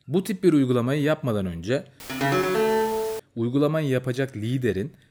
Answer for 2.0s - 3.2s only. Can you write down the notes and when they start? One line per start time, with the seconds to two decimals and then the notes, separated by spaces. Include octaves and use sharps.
2.10 C3
2.21 C#3
2.32 F#3
2.43 F#3
2.55 A3